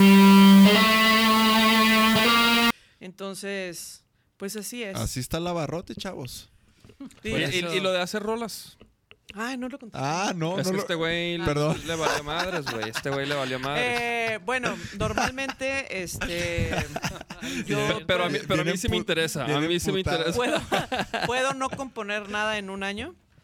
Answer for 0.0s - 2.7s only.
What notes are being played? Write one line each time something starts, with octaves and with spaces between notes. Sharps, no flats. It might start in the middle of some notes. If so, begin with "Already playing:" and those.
Already playing: G3
G#3
A3
A3
A#3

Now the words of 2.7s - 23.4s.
Entonces, pues así es. Así está el abarrote, chavos. Oye, y, y lo de hacer rolas. Ay, no lo conté. Ah, no, es no que lo- este güey Perdón. le valió madres, güey. Este güey le valió madres. Eh, bueno, normalmente, este. yo, Pero- pero a mí- pero a mí sí me interesa. A mí sí me interesa. puedo, puedo no componer nada en un año